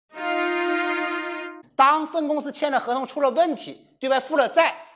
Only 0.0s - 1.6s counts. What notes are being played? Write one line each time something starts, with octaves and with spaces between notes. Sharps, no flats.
D#4 F4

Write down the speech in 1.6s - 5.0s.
当分公司签的合同出了问题，对外负了债，